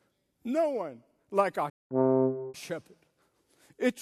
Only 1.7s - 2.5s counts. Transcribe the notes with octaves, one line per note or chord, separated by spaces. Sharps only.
C3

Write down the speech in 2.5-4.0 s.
shepherd. It